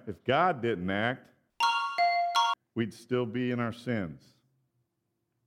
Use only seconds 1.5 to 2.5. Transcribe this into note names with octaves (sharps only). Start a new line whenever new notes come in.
A#5 C#6 F6
F5
A#5 C#6 F6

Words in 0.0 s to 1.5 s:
If God didn't act,